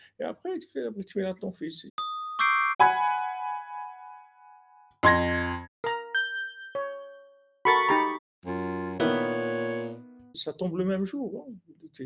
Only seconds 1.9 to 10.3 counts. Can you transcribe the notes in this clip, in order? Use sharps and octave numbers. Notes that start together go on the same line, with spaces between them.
D#6
C#6 D6 E6 G6 C7 D7
F#5 G#5 B5 G#6
F2 C6 G#6 A#6
A#4 A#5
G6
C#5
F#4 A4 A#4 B5 C#6 A6
D#4 G4 A#5
F#2 F4
A#2 D#3 A#3 B3 E4 C#5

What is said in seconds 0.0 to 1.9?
Et après, tu fais la britumila de ton fils.